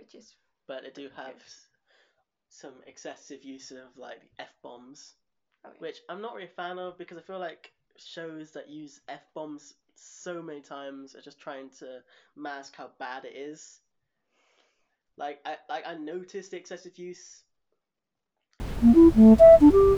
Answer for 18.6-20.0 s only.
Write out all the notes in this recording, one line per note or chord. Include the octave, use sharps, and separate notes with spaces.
A#3
E4
A3
E5
D4
G4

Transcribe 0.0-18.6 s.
which is But they do have Good. some excessive use of like f bombs, oh, yeah. which I'm not really a fan of because I feel like shows that use f bombs so many times are just trying to mask how bad it is. Like I like I noticed the excessive use